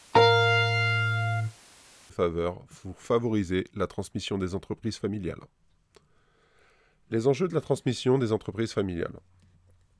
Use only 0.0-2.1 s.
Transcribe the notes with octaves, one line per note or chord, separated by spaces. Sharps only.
A2 A#4 F5 A#5